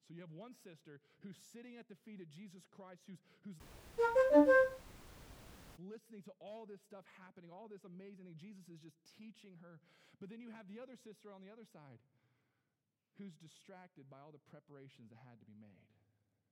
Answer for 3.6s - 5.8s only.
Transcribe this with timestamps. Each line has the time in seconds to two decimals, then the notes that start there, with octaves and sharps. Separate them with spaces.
3.99 A#4
4.15 C5
4.30 D4 D5
4.46 C5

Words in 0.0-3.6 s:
So you have one sister who's sitting at the feet of Jesus Christ, who's, who's